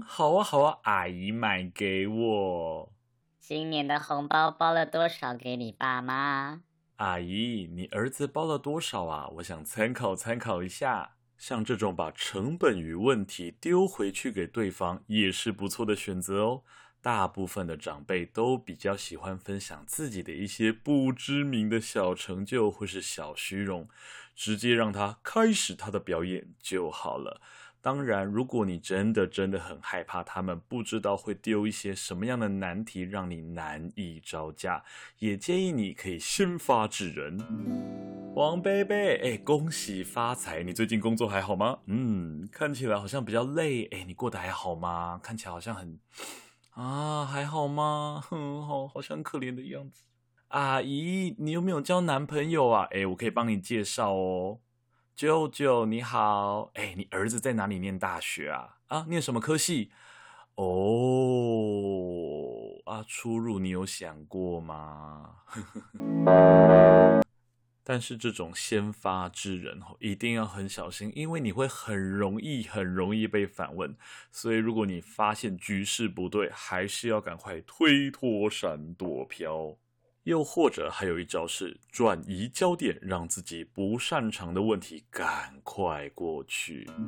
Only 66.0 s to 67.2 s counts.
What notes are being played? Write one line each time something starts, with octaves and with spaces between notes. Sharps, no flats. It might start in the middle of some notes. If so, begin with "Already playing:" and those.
Already playing: E3 A3 C#4
F#2
F#2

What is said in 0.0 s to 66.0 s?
好啊，好啊，阿姨买给我。今年的红包包了多少给你爸妈？阿姨，你儿子包了多少啊？我想参考参考一下。像这种把成本与问题丢回去给对方，也是不错的选择哦。大部分的长辈都比较喜欢分享自己的一些不知名的小成就或是小虚荣，直接让他开始他的表演就好了。当然，如果你真的真的很害怕他们不知道会丢一些什么样的难题让你难以招架，也建议你可以先发制人。王贝贝，哎，恭喜发财！你最近工作还好吗？嗯，看起来好像比较累。哎，你过得还好吗？看起来好像很……啊，还好吗？哼，好，好像可怜的样子。阿姨，你有没有交男朋友啊？哎，我可以帮你介绍哦。舅舅你好，哎，你儿子在哪里念大学啊？啊，念什么科系？哦，啊，出入你有想过吗？